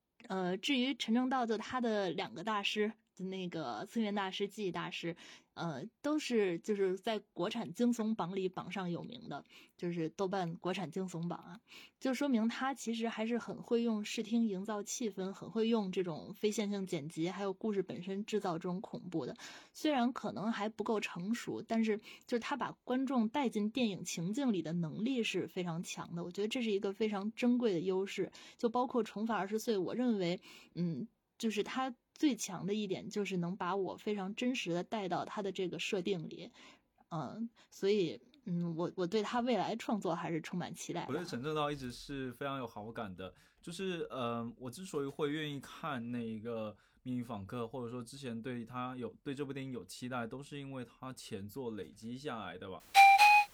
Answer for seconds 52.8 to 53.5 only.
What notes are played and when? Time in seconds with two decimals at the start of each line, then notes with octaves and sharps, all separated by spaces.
52.95 G5
53.18 G#5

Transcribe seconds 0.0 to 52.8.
呃，至于陈正道，就他的两个大师。那个催眠大师、记忆大师，呃，都是就是在国产惊悚榜里榜上有名的，就是豆瓣国产惊悚榜啊，就说明他其实还是很会用视听营造气氛，很会用这种非线性剪辑，还有故事本身制造这种恐怖的。虽然可能还不够成熟，但是就是他把观众带进电影情境里的能力是非常强的。我觉得这是一个非常珍贵的优势。就包括《重返二十岁》，我认为，嗯，就是他。最强的一点就是能把我非常真实的带到他的这个设定里，嗯，所以，嗯，我我对他未来创作还是充满期待。我对陈正道一直是非常有好感的，就是，嗯，我之所以会愿意看那一个《命运访客》，或者说之前对他有对这部电影有期待，都是因为他前作累积下来的吧。